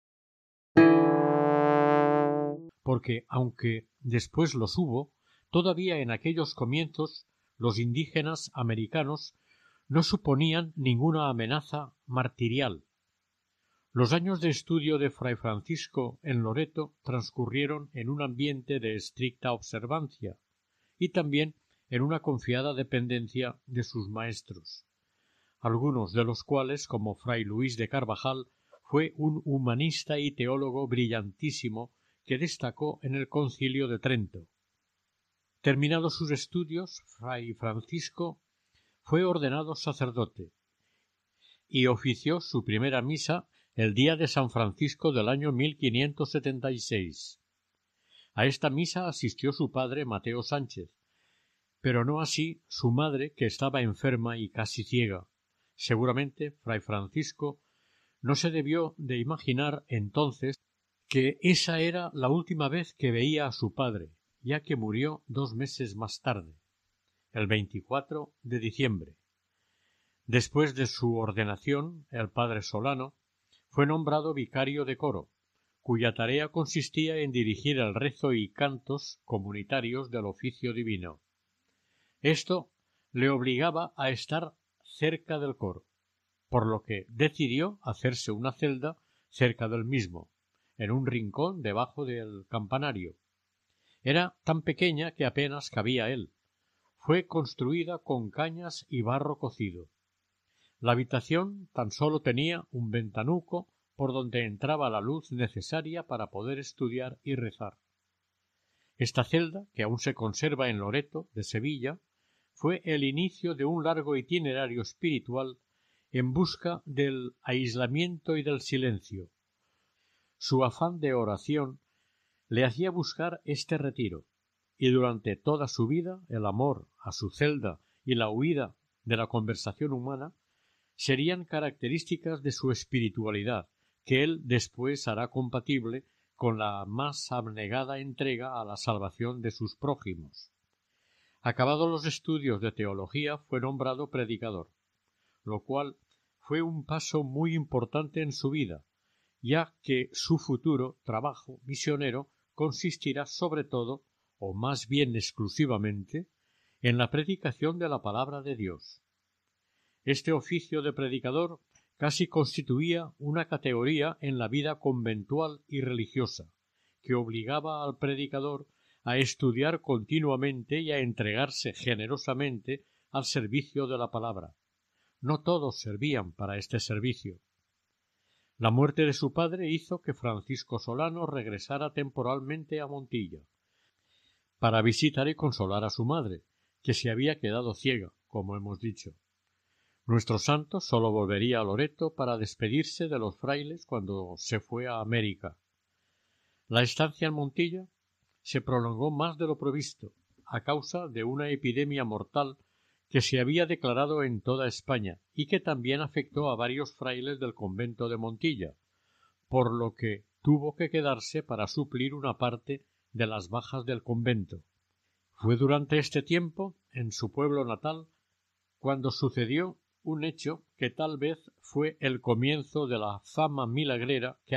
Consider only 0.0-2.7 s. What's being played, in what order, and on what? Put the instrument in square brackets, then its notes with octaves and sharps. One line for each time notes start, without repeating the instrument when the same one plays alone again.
[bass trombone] D3 [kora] E3 E4 D#5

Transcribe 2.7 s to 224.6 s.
porque aunque después los hubo, todavía en aquellos comienzos los indígenas americanos no suponían ninguna amenaza martirial. Los años de estudio de Fray Francisco en Loreto transcurrieron en un ambiente de estricta observancia y también en una confiada dependencia de sus maestros, algunos de los cuales, como Fray Luis de Carvajal, fue un humanista y teólogo brillantísimo que destacó en el concilio de Trento. Terminados sus estudios, fray Francisco fue ordenado sacerdote y ofició su primera misa el día de San Francisco del año 1576. A esta misa asistió su padre Mateo Sánchez, pero no así su madre, que estaba enferma y casi ciega. Seguramente fray Francisco no se debió de imaginar entonces que esa era la última vez que veía a su padre, ya que murió dos meses más tarde, el 24 de diciembre. Después de su ordenación, el padre Solano fue nombrado vicario de coro, cuya tarea consistía en dirigir el rezo y cantos comunitarios del oficio divino. Esto le obligaba a estar cerca del coro, por lo que decidió hacerse una celda cerca del mismo, en un rincón debajo del campanario. Era tan pequeña que apenas cabía él. Fue construida con cañas y barro cocido. La habitación tan solo tenía un ventanuco por donde entraba la luz necesaria para poder estudiar y rezar. Esta celda, que aún se conserva en Loreto, de Sevilla, fue el inicio de un largo itinerario espiritual en busca del aislamiento y del silencio, su afán de oración le hacía buscar este retiro, y durante toda su vida el amor a su celda y la huida de la conversación humana serían características de su espiritualidad, que él después hará compatible con la más abnegada entrega a la salvación de sus prójimos. Acabados los estudios de teología fue nombrado predicador, lo cual fue un paso muy importante en su vida, ya que su futuro trabajo misionero consistirá sobre todo, o más bien exclusivamente, en la predicación de la palabra de Dios. Este oficio de predicador casi constituía una categoría en la vida conventual y religiosa, que obligaba al predicador a estudiar continuamente y a entregarse generosamente al servicio de la palabra. No todos servían para este servicio. La muerte de su padre hizo que Francisco Solano regresara temporalmente a Montilla para visitar y consolar a su madre, que se había quedado ciega, como hemos dicho. Nuestro santo sólo volvería a Loreto para despedirse de los frailes cuando se fue a América. La estancia en Montilla se prolongó más de lo previsto, a causa de una epidemia mortal que se había declarado en toda España y que también afectó a varios frailes del convento de Montilla, por lo que tuvo que quedarse para suplir una parte de las bajas del convento. Fue durante este tiempo, en su pueblo natal, cuando sucedió un hecho que tal vez fue el comienzo de la fama milagrera que